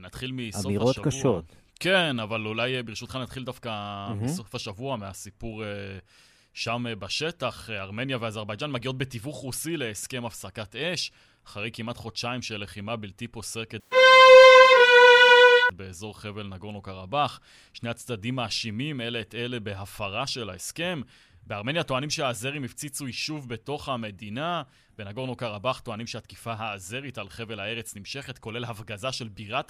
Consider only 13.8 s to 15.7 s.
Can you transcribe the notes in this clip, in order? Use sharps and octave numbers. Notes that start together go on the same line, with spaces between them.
C5
B4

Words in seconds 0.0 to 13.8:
נתחיל מסוף השבוע. אמירות קשות. כן, אבל אולי אה, ברשותך נתחיל דווקא mm-hmm. מסוף השבוע, מהסיפור שם בשטח. ארמניה ואזרבייג'אן מגיעות בתיווך רוסי להסכם הפסקת אש. אחרי כמעט חודשיים של לחימה בלתי פוסקת